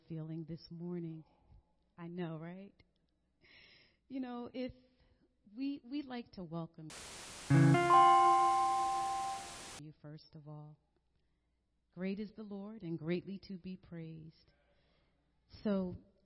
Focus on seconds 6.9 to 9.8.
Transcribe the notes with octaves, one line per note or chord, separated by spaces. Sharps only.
C#3 E3
F4
G5 C6